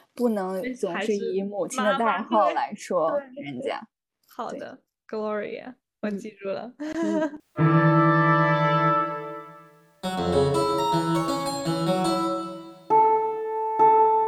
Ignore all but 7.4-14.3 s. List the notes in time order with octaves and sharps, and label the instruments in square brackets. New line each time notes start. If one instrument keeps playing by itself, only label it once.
[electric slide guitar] D#3 E3 [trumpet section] E4 A4 D5
[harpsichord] F#3
F2
C#3
E4
A#5
E3
C#5
C#4
G#5
E3
F#3
E4
[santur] A4
A4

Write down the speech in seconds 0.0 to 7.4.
不能总是以母亲的代号来说人家。好的，Gloria。我记住了，